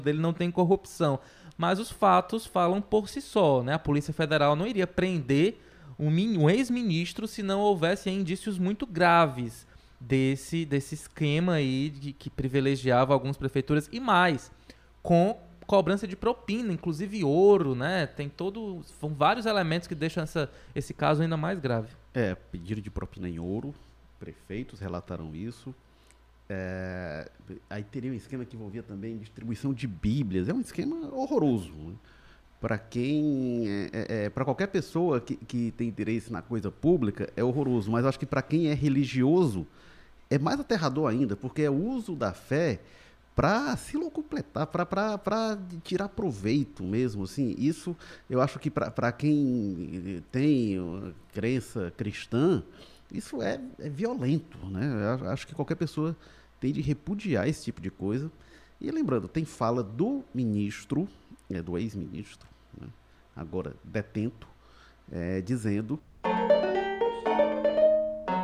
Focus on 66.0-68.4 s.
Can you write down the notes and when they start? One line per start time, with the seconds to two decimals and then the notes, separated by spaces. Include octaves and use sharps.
66.24 F#3 A3 C5
66.37 A#4
66.50 D5
66.63 F#4
66.75 G4
67.01 A#4
67.26 A3 D#4 F#5
67.39 D5
67.52 C5
67.64 D5
67.77 D#5
68.28 F#3 C4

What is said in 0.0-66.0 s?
dele não tem corrupção. Mas os fatos falam por si só. Né? A Polícia Federal não iria prender um, ex-ministro se não houvesse indícios muito graves desse, desse esquema aí de, que privilegiava algumas prefeituras e mais, com cobrança de propina, inclusive ouro, né? Tem todo. São vários elementos que deixam essa, esse caso ainda mais grave. É, pedido de propina em ouro, prefeitos relataram isso. É, aí teria um esquema que envolvia também distribuição de bíblias. É um esquema horroroso. Né? Para quem. É, é, é para qualquer pessoa que, que tem interesse na coisa pública, é horroroso. Mas acho que para quem é religioso é mais aterrador ainda, porque é o uso da fé para se locupletar, para tirar proveito mesmo. Assim, isso eu acho que para quem tem crença cristã, isso é, é violento. Né? Eu acho que qualquer pessoa tem de repudiar esse tipo de coisa. E lembrando, tem fala do ministro, é, do ex-ministro, né? agora detento, é, dizendo